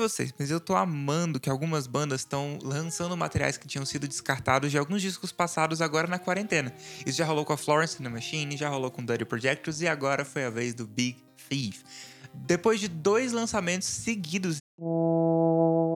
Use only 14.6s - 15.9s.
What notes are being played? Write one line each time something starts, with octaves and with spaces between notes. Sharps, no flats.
E3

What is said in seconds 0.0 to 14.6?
vocês, mas eu tô amando que algumas bandas estão lançando materiais que tinham sido descartados de alguns discos passados agora na quarentena. Isso já rolou com a Florence and the Machine, já rolou com Dirty Projectors e agora foi a vez do Big Thief. Depois de dois lançamentos seguidos